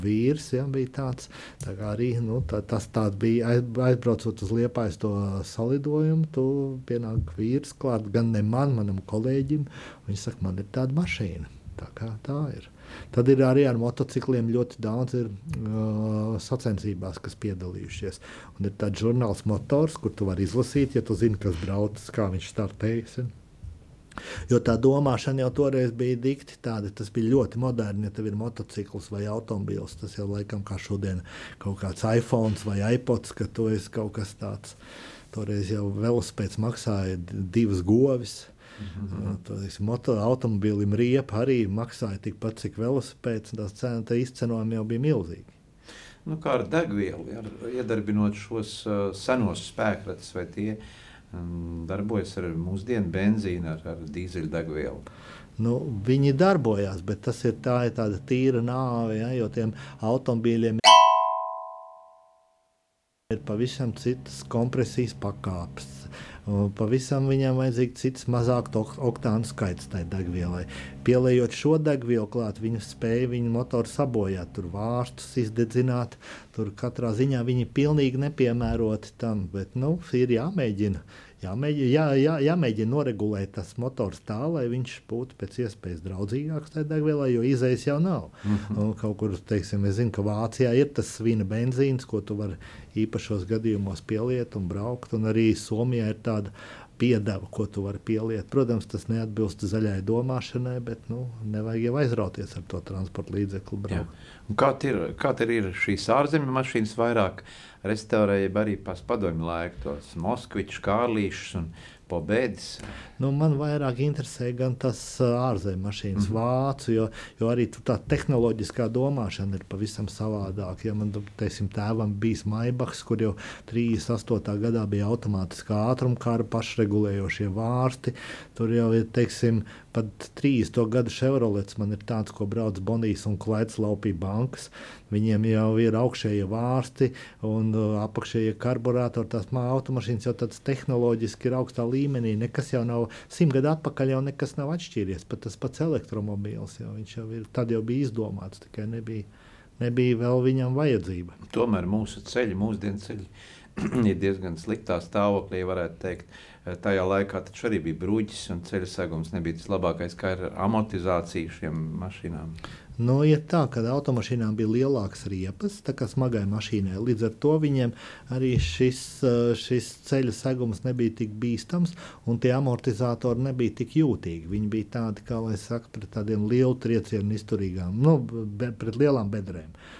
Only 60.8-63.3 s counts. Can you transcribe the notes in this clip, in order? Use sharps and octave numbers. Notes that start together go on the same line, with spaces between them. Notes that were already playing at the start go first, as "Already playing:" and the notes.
E5 F#5 A5 B5 C6